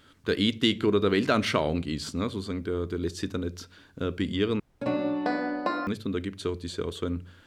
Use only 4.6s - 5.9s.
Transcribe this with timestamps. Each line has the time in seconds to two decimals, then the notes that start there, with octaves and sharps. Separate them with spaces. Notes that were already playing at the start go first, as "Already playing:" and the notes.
4.81 C#4
4.86 F#3 D4
5.26 B3
5.66 F4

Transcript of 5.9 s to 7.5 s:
Nicht? Und da gibt es auch, diese, auch so ein